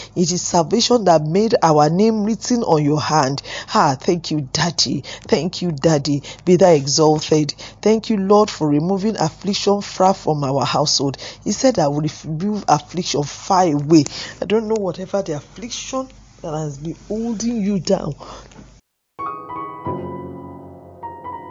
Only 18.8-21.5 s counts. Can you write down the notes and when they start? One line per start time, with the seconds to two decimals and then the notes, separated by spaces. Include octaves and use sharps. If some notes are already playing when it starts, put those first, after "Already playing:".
19.19 C#6
19.26 D#6
19.49 B5
19.56 C#6
19.85 F#1 F2 C#3 F#3 B5
21.03 A#5
21.24 B5
21.32 A#5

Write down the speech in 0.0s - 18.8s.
It is salvation that made our name written on your hand. Ah, thank you, Daddy. Thank you, Daddy. Be thou exalted. Thank you, Lord, for removing affliction far from our household. He said, I will remove affliction far away. I don't know whatever the affliction that has been holding you down.